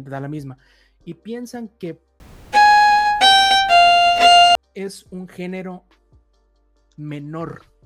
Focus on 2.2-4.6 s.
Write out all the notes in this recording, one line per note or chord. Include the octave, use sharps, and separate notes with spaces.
G#5
G5
F5
F5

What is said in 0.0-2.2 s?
da la misma, y piensan que